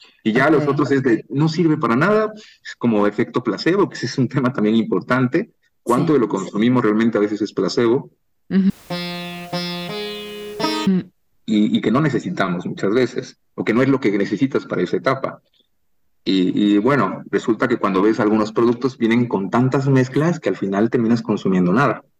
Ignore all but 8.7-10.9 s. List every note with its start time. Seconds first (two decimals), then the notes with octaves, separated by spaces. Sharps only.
8.90 F3
9.53 F3
9.89 G#3
10.60 A3 D#4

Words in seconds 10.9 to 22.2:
Y, que no necesitamos muchas veces, o que no es lo que necesitas para esa etapa. Y, bueno, resulta que cuando ves algunos productos vienen con tantas mezclas que al final terminas consumiendo nada,